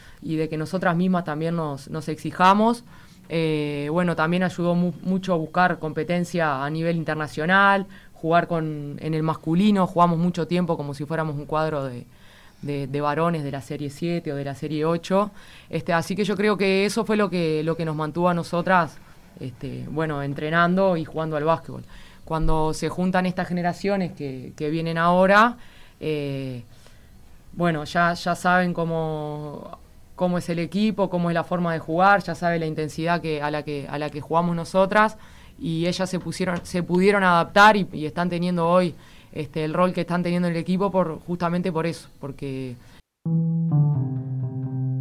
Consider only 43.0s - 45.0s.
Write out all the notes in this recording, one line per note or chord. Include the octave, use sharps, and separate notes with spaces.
E3
D3
C3
C3
C3
C3